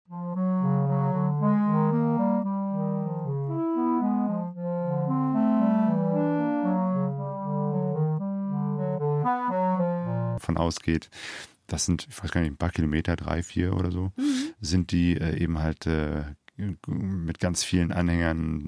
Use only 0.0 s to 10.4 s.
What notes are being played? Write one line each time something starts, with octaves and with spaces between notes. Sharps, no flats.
F3
F#3
C#3
F#3
D3
G#3
D#3
A#3
G3
G3
D#3
F3
C#3
E4
B3
G#3
F3
F3
D3
C4
A3
G3
E3
D4
A#3
F#3
C#3
G3
D3
F#3
D#3
G3
D3
F#3
D3
B3
F#3
F3
A#2